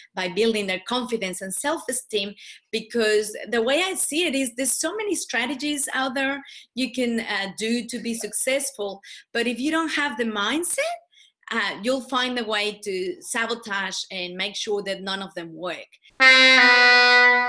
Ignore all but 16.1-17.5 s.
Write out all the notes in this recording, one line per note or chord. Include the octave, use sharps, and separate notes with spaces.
C4
B3